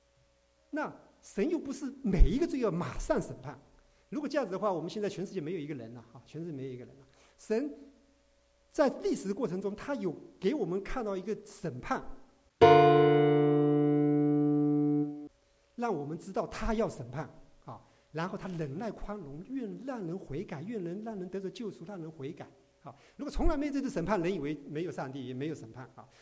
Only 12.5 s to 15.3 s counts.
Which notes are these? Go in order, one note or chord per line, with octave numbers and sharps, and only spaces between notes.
D3 F4 A#4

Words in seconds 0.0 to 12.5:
那神又不是每一个罪要马上审判。如果这样子的话，我们现在全世界没有一个人了，哈，全世界没有一个人了。神在历史的过程中，他有给我们看到一个审判，